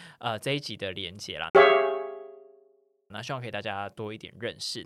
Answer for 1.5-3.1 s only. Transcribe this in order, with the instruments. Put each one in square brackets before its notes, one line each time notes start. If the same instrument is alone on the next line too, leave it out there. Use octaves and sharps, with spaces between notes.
[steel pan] G4 G#4 C#5 E5 F5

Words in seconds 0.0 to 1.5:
呃这一集的连接啦。